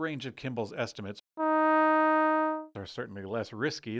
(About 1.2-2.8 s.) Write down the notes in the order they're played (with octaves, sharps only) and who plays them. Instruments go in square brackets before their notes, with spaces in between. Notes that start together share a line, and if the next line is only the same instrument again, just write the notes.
[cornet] D#4